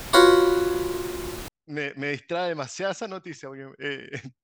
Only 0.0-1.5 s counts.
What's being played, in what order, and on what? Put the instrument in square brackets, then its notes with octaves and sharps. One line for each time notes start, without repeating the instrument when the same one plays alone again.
[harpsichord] F4 F#4 B4 C#5